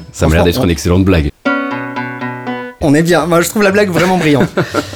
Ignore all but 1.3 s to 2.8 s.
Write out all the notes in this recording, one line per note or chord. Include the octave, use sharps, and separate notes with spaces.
B3 C#4
B2
B2
B2
B3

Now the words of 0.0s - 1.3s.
Ça m'a l'air d'être une excellente blague.